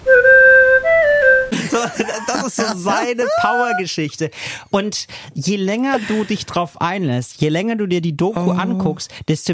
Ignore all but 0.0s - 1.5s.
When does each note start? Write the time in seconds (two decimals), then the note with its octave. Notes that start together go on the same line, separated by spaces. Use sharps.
0.07 C5
0.14 B4
0.23 C5
0.84 E5
1.03 D5
1.22 C5